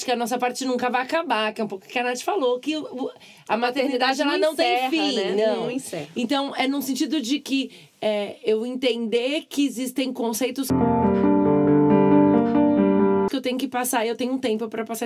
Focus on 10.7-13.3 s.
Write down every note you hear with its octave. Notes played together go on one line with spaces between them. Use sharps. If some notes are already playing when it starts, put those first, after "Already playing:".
Already playing: F2 C3 D4
A#3
G3
D4
D3
D3
G3
D4
A#3
D4
G3
G3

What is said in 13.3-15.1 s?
que eu tenho que passar, e eu tenho um tempo para passar